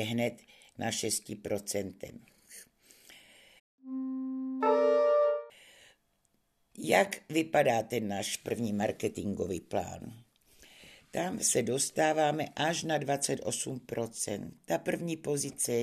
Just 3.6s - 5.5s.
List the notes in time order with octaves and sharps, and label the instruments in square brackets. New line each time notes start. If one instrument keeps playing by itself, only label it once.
[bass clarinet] C4
[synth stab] A4 [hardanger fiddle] A#4 [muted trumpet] D5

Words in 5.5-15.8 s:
Jak vypadá ten náš první marketingový plán? Tam se dostáváme až na 28%. Ta první pozice